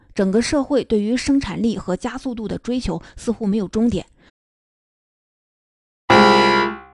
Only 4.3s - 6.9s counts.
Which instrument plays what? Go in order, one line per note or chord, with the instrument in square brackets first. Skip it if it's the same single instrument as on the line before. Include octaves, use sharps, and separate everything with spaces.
[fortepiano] C2 [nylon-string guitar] G#3 F4 [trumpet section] A#4 B5